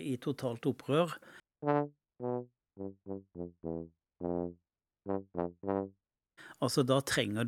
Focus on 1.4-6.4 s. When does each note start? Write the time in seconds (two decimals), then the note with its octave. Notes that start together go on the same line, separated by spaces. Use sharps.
1.63 D3
2.20 B2
2.78 G2
3.06 G2
3.35 F2
3.64 E2
4.20 F2
5.07 G2
5.35 F2
5.64 G2